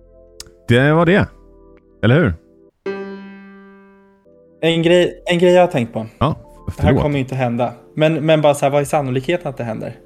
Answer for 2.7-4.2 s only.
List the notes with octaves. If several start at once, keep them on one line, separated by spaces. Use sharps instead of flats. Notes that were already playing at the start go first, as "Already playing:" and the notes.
G3